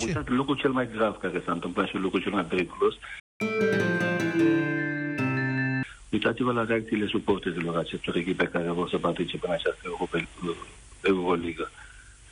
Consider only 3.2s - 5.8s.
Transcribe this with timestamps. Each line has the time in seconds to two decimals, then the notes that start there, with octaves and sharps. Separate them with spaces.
3.40 A3 D7
3.60 G3 G6
3.72 E3
3.80 F3 G6
4.00 F3 E7
4.20 E3 A6
4.39 D3 A6
4.59 C7
4.79 A6
4.98 A6
5.18 C3 E7
5.37 A6
5.58 A6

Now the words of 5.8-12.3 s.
uitați-vă la reacțiile suporterilor acestor echipe care vor să participe în această Europe, Euroligă.